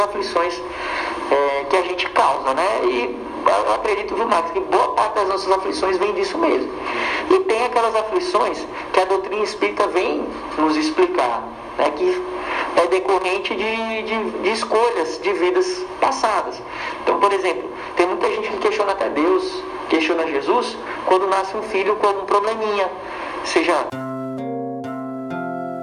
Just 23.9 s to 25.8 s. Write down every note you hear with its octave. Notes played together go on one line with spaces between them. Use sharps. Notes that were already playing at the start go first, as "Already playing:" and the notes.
C3 E5
A#3 C#5
C3 E5
F3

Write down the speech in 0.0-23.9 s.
aflições é, que a gente causa, né? E eu acredito, viu, Marcos, que boa parte das nossas aflições vem disso mesmo. E tem aquelas aflições que a doutrina espírita vem nos explicar, né? Que é decorrente de, de, de escolhas de vidas passadas. Então, por exemplo, tem muita gente que questiona até Deus, questiona Jesus, quando nasce um filho com algum probleminha, seja